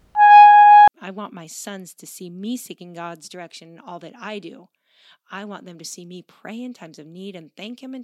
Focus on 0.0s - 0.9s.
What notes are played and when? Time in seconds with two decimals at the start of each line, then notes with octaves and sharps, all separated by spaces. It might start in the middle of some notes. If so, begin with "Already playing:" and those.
0.18 G#5
0.52 G#5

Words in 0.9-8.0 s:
I want my sons to see me seeking God's direction in all that I do. I want them to see me pray in times of need and thank Him in